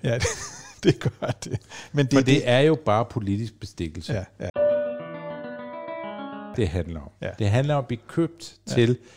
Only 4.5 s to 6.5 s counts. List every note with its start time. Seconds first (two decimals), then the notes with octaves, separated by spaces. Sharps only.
4.56 B3 D5
4.71 B3
4.86 B3
5.00 E3
5.14 D4
5.30 B3
5.44 B3
5.59 B3
5.73 E4
5.88 E4
6.04 G#3
6.18 C#4
6.32 G#3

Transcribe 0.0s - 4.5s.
Ja, det, det gør det. Men Det, For det er jo bare politisk bestikkelse, Ja, ja.